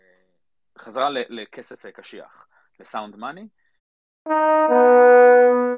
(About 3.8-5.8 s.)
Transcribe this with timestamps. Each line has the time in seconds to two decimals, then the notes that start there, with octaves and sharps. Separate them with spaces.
4.28 D#4
4.70 B3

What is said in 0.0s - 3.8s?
חזרה לכסף קשיח, ל sound money,